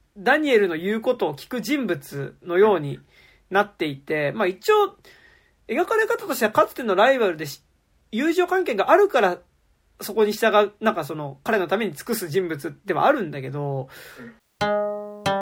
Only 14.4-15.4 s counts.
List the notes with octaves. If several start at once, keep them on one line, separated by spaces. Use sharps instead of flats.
G#3
G3